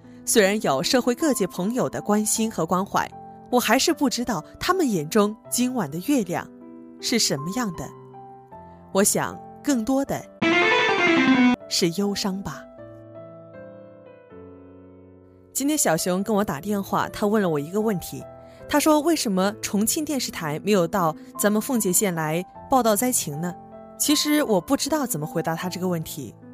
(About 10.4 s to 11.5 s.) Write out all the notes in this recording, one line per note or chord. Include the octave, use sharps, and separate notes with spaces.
E4
F4
A4
B4
A4
G4
F4
E4
C4
C4
B3